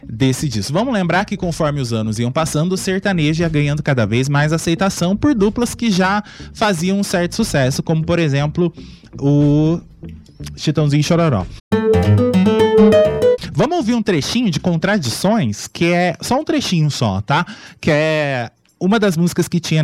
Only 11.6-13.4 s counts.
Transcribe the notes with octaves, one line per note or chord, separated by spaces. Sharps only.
A3
F2
G#2
B3
F#3
A3
A4
G#3
D#5
D2
B4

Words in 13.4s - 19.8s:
Vamos ouvir um trechinho de Contradições, que é só um trechinho só, tá? Que é uma das músicas que tinha